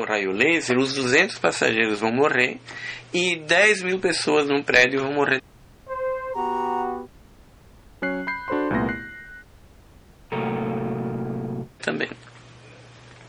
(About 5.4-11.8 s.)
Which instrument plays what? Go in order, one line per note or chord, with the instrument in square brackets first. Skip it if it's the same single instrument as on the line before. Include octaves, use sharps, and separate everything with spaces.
[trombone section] C5
[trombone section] B3 F#4 G4 [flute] A#5
[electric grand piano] F#3 C#4 C#5 F#6 C7
B5 G6 C7
D4 F#4 A4 C5 B5 C6
C2 A#2 A3 B3 C6 A#6
F#6 C7
[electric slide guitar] A2 C3 F#3 A#3 A4 A#5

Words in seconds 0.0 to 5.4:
raio laser, os 200 passageiros vão morrer e 10 mil pessoas num prédio vão morrer